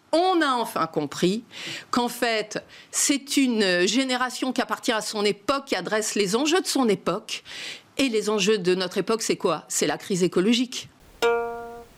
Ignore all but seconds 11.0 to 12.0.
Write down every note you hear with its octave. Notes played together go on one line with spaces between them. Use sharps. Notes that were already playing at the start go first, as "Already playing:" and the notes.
A#3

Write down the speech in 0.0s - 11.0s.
On a enfin compris qu'en fait c'est une génération qui appartient à son époque, qui adresse les enjeux de son époque. Et les enjeux de notre époque, c'est quoi? C'est la crise écologique.